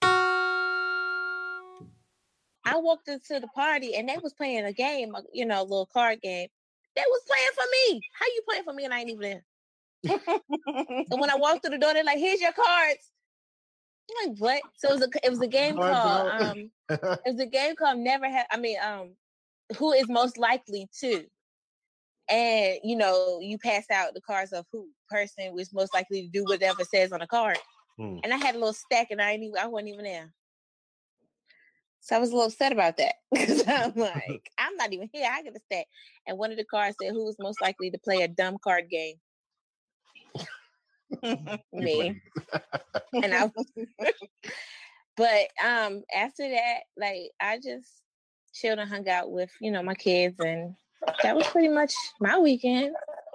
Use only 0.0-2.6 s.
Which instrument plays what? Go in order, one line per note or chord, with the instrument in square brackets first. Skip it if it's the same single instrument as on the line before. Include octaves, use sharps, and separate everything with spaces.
[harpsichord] F#4 [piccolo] F6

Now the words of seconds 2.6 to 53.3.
I walked into the party and they was playing a game, you know, a little card game. They was playing for me. How you playing for me and I ain't even there? And when I walked through the door, they're like, "Here's your cards." I'm like, what? So it was a it was a game Cards called out. um it was a game called Never Have. I mean, um, who is most likely to? And you know, you pass out the cards of who person was most likely to do whatever says on the card. Hmm. And I had a little stack, and I ain't even I wasn't even there. So I was a little upset about that because I'm like, I'm not even here. I get a stack, and one of the cards said, "Who is most likely to play a dumb card game?" Me and I but um after that, like I just chilled and hung out with, you know, my kids and that was pretty much my weekend,